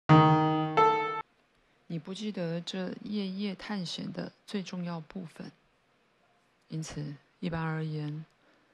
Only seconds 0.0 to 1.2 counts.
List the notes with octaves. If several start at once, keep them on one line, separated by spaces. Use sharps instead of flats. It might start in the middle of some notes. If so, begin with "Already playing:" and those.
D#3
A4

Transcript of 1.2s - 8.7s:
你不记得这夜夜探险的最重要部分，因此，一般而言，